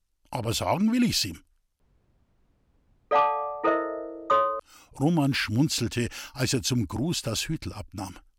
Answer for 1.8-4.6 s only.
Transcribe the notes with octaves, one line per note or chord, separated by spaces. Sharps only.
A4 D5 F5 F#5 A5 D6
E4 A4 A#4 C5 D#5 E5
A4 C#5 C6 D#6